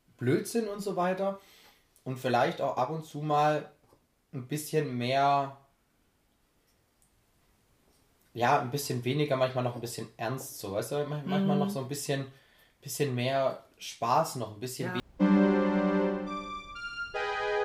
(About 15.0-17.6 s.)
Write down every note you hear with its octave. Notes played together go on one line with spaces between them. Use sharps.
F#3 G3 D4 C5
D6
F6
G#4 B4 D#5 G5 G#5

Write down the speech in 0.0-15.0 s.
Blödsinn und so weiter. Und vielleicht auch ab und zu mal ein bisschen mehr, ja, ein bisschen weniger, manchmal noch ein bisschen ernst, so weißt du, Man- Mhm. manchmal noch so ein bisschen, bisschen mehr Spaß, noch ein bisschen Ja.